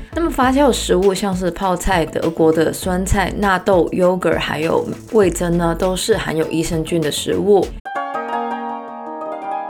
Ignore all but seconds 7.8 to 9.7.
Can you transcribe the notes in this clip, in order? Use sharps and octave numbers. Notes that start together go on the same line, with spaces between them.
G5
C#4 C#5 F5
A#3 D#5 G5
A#3 F5 G#5 A#5
C#4 G5 A#5
C#4
A#3
D#4
G3 D#5
F5
G3 G5
G#5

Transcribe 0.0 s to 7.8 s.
那么发酵食物像是泡菜、德国的酸菜、纳豆、yogurt，还有味噌呢，都是含有益生菌的食物。